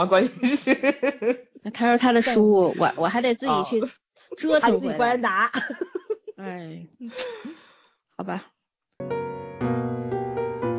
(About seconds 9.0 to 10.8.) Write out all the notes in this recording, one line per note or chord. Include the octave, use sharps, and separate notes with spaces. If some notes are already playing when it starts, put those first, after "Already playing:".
Already playing: C#3 F#3 B3 C#5
A#4
B2 A#3
G4
A#4
A#2 B4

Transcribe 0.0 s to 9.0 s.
关键是，他说他的书，我我还得自己去折腾回来拿。哎，好吧，